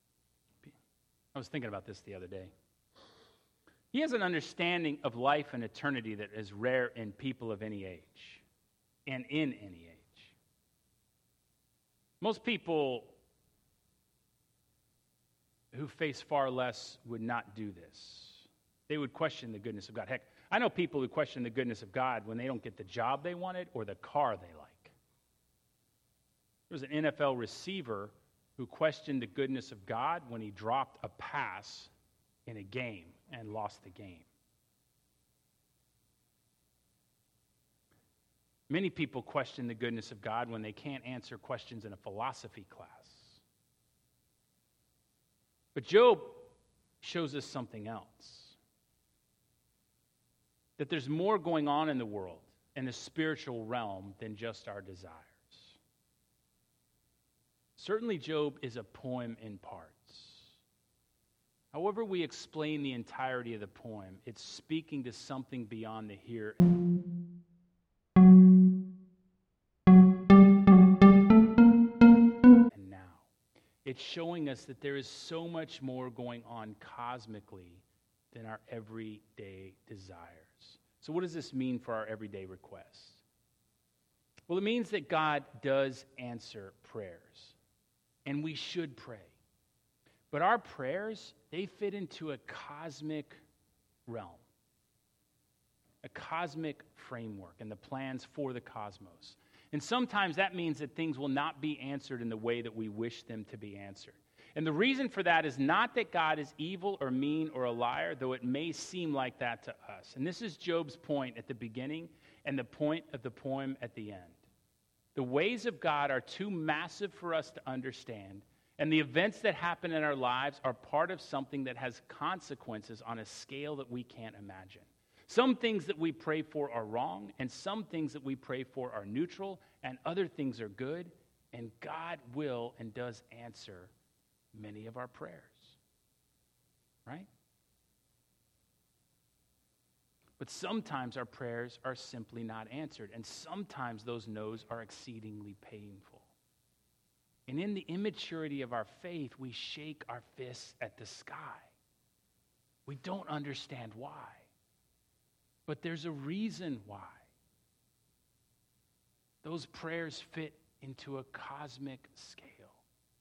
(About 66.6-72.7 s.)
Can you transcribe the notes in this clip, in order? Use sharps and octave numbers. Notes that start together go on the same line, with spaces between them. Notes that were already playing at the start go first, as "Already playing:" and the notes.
Already playing: F3
F#3
F#3
G3
G3
F#3
G3
A3
A#3
A#3
B3
A#3